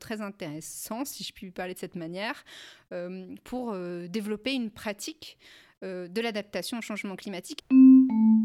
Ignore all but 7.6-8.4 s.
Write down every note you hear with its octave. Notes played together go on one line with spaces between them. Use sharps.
C4
A3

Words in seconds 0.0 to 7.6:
très intéressant, si je puis parler de cette manière, euh, pour euh, développer une pratique de l'adaptation au changement climatique